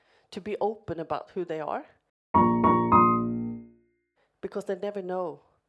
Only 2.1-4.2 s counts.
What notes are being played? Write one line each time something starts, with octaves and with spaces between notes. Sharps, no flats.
A#1 A#5 C#6
A#1 A#5 C#6
A#1 C6 D#6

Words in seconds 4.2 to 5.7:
because they never know